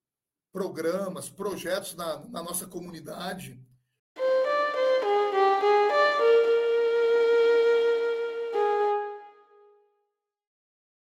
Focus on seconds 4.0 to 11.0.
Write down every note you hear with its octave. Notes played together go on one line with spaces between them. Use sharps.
C5
D5
C5
G#4
G4
G#4
D5
A#4
A#4
G#4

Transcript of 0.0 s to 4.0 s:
programas, projetos na, na nossa comunidade